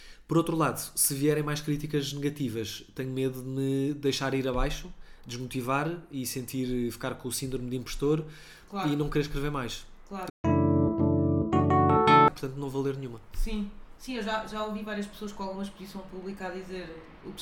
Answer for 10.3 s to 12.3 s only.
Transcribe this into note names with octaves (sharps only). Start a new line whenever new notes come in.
F#2 C#3 E3 A3 D4 E4
F#2 C#3 E3 A3 D4
F#2 C#3 E3 A3 D4 F#4
F#4
A4
C#3 E3 A3 D4 A4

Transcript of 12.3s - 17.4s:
E portanto não vou ler nenhuma. Sim. Sim, eu já, já ouvi várias pessoas com alguma exposição pública a dizer o que